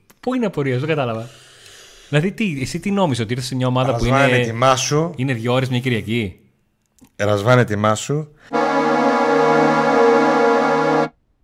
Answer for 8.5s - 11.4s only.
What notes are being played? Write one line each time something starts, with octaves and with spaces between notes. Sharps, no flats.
D#3 A#3 B3 C#4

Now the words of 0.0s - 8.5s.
πού είναι απορία, δεν κατάλαβα. Δηλαδή, τι, εσύ τι νόμιζες ότι ήρθες σε μια ομάδα που Ρασβάν, είναι, ετοιμάσου. είναι δύο ώρες μια Κυριακή; Ρασβάν ετοιμάσου